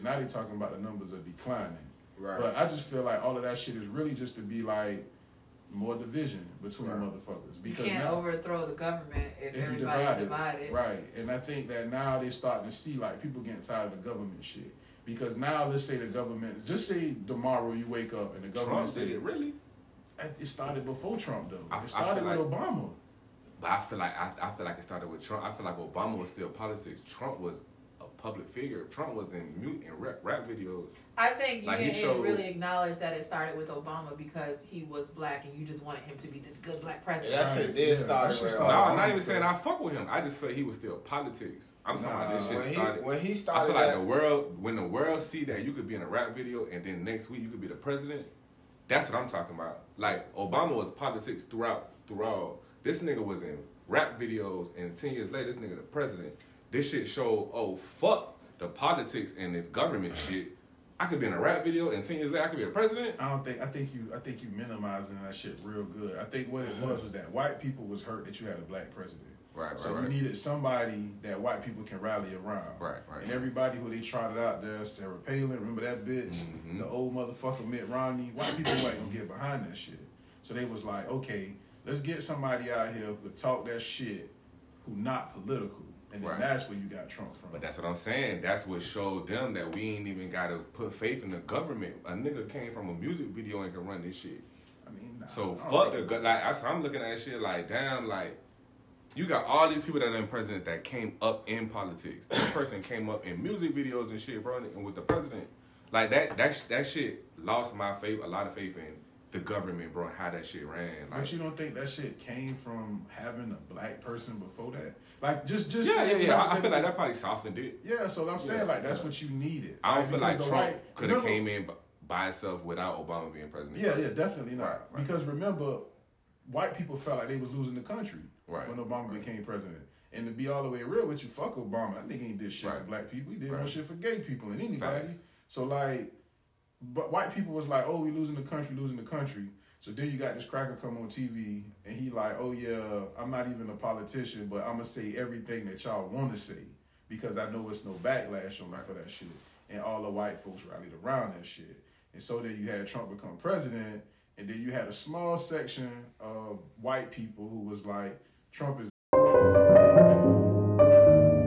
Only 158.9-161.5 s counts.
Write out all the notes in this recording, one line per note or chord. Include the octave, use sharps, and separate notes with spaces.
D3 C5
B4
F#2
D5
F#3
D#5
F3 D#5
G#2
G#3
D3 D5
D#2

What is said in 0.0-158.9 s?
Now they talking about the numbers are declining. Right. But I just feel like all of that shit is really just to be like more division between Right. motherfuckers. You Because can't now, overthrow the government if, if you everybody's divide it, divided. right? And I think that now they're starting to see like people getting tired of the government shit. Because now let's say the government, just say tomorrow you wake up and the government Trump did it, really? Uh, it started before Trump though. I- I It started feel with Obama. But I feel like I, I feel like it started with Trump. I feel like Obama was still politics. Trump was a public figure. Trump was in mute in rap, rap videos. I think you Like, he didn't showed- really acknowledge that it started with Obama because he was black and you just wanted him to be this good black president. that shit Right, did yeah, start that with. Uh, no, I'm not even saying I fuck with him. I just felt he was still politics. I'm talking about this shit when he started. when he I feel like that, the world, when the world see that you could be in a rap video and then next week you could be the president, that's what I'm talking about. Like Obama was politics throughout, throughout. This nigga was in rap videos, and ten years later, this nigga the president. This shit showed, oh fuck the politics and this government shit. I could be in a rap video, and ten years later, I could be a president. I don't think I think you I think you minimizing that shit real good. I think what it was was that white people was hurt that you had a black president. Right, right, So right. you needed somebody that white people can rally around. Right, right. And everybody who they trotted out there, Sarah Palin, remember that bitch? Mhm. The old motherfucker Mitt Romney. White people wasn't gonna get behind that shit. So they was like, okay, let's get somebody out here who could talk that shit, who not political. And then Right. that's where you got Trump from. But that's what I'm saying. That's what showed them that we ain't even got to put faith in the government. A nigga came from a music video and can run this shit. I mean, nah, So I fuck the go- like. I, I'm looking at shit like, damn, like you got all these people that are in president that came up in politics. This person came up in music videos and shit, bro, and with the president. Like that, that that shit lost my faith, a lot of faith in the government, bro, how that shit ran. Like, But you don't think that shit came from having a black person before that? Like just just yeah, yeah, yeah. I, I feel like that probably softened it. Yeah, so I'm saying Yeah, like that's yeah. what you needed. I don't feel like because the Trump white- could have came in by itself without Obama being president. Yeah, yeah, definitely not. Right, right. Because remember, white people felt like they was losing the country Right, when Obama right. became president. And to be all the way real with you, fuck Obama. That nigga ain't did shit for black people. He did Right. shit for gay people and anybody. Facts. So like, but white people was like, oh, we losing the country, losing the country. So then you got this cracker come on TV and he like, oh yeah, I'm not even a politician, but I'm gonna say everything that y'all want to say because I know it's no backlash on me for that shit. And all the white folks rallied around that shit. And so then you had Trump become president, and then you had a small section of white people who was like, Trump is